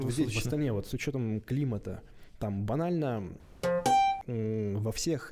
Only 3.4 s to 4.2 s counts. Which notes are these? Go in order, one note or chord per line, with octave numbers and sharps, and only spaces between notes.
F3
G5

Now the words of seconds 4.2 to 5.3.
во всех,